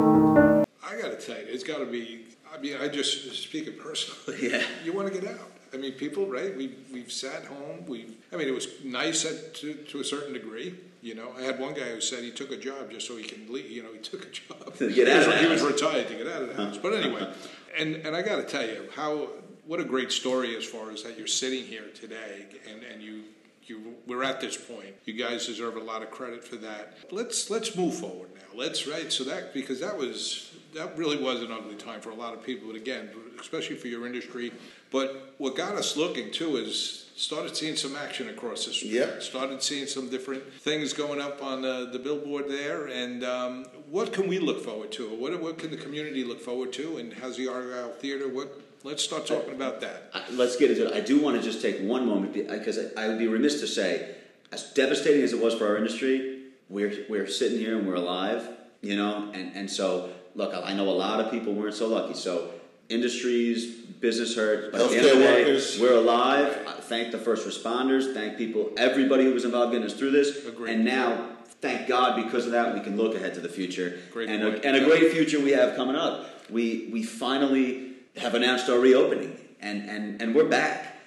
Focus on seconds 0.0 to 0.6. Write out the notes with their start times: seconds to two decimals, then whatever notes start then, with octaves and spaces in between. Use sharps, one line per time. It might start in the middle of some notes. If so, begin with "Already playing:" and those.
Already playing: D#3 A3
0.15 D#3
0.36 D4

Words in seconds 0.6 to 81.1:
I got to tell you, it's got to be. I mean, I just speaking personally. Yeah. You want to get out. I mean, people, right? We we've sat home. We. I mean, it was nice at, to to a certain degree. You know, I had one guy who said he took a job just so he can leave. You know, he took a job To get out of the He was retired to get out of the house. But anyway, and and I got to tell you how what a great story as far as that you're sitting here today and and you you, we're at this point. You guys deserve a lot of credit for that. Let's let's move forward now. Let's right. So that because that was that really was an ugly time for a lot of people. But again, especially for your industry. But what got us looking too is started seeing some action across the street. Yep. Started seeing some different things going up on the, the billboard there. And um, what can we look forward to? What what can the community look forward to? And how's the Argyle Theater? What Let's start talking about that. Uh, Let's get into it. I do want to just take one moment because I I would be remiss to say, as devastating as it was for our industry, we're we're sitting here and we're alive, you know. And and so look, I know a lot of people weren't so lucky. So industries, business hurt, but at the end of Healthcare day, workers. we're alive. I Thank the first responders. Thank people, everybody who was involved getting us through this. Agreed. And now. Thank God, because of that, we can look ahead to the future, Great and a, and a great future we have coming up. We we finally have announced our reopening, and and, and we're back.